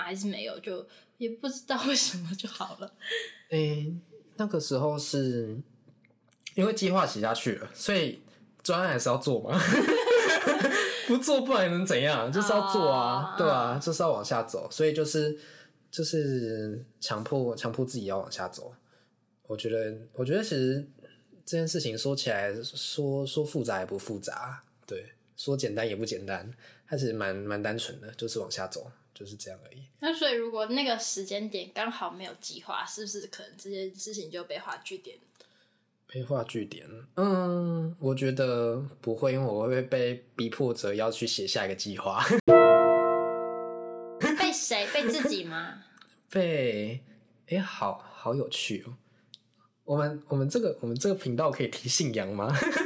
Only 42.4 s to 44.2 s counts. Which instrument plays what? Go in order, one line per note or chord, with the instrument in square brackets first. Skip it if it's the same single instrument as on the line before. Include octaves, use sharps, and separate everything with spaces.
[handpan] F4 A#4 E5